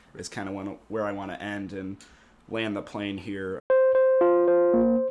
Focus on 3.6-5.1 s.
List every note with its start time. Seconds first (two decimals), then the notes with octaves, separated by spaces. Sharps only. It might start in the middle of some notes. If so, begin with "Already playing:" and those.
3.70 C5
3.95 C5
4.21 F4
4.48 C5
4.74 A#3